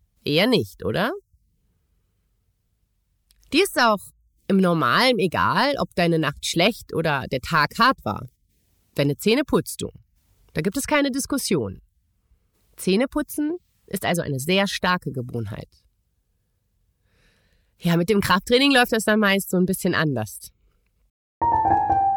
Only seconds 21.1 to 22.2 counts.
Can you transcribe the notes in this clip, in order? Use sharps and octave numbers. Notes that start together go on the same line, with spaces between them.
A#5
A5
G5
G#5
G5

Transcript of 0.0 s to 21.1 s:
Eher nicht, oder? Dir ist auch im Normalen egal, ob deine Nacht schlecht oder der Tag hart war. Deine Zähne putzt du. Da gibt es keine Diskussion. Zähneputzen ist also eine sehr starke Gewohnheit. Ja, mit dem Krafttraining läuft das dann meist so ein bisschen anders.